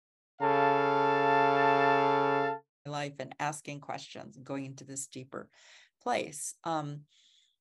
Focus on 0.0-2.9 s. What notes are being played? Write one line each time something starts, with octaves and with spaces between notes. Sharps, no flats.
C#3 A4 F5 A5